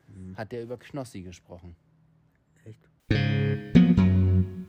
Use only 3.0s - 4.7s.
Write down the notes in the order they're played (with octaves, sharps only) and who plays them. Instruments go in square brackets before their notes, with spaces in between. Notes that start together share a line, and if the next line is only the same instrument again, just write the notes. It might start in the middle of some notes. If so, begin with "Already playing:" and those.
[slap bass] G#2 C#3
F3 F#3 A#3 B3
F#2 F#3